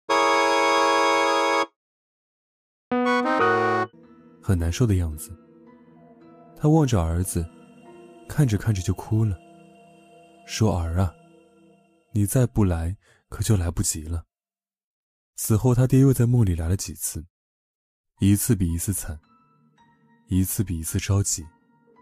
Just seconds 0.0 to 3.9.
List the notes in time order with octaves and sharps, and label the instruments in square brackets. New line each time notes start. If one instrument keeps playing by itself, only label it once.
[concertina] E4 G#4 A#4 C#5 C#6 D#6
[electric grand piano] B3
[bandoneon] B4 C#6
C4 D#4
[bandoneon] A2 F#4 [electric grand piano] A#4 D#6 F#6